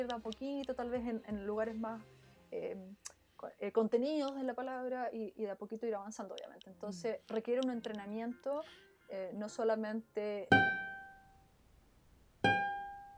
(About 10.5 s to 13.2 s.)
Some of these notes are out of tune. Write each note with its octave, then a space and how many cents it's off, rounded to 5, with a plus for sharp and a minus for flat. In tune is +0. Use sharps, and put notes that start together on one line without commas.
G5 -10
G5 +40